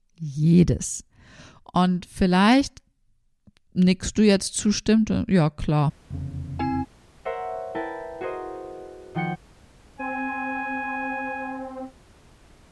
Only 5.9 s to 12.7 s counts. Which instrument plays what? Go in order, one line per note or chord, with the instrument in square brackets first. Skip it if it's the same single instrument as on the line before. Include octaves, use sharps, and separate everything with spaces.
[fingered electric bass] F1 E2 C#3
[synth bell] C4 E4 G#5
[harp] A#4 C5 C#5 E5 F#5
E4 A#4 B4 G5 A5
F#4 G#4 A#4 C5 D#5
D#3 F3 F#5 G5 G6 C#7
[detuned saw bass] C4 [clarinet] G#5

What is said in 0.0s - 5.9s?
jedes. Und vielleicht nickst du jetzt zustimmt, ja klar.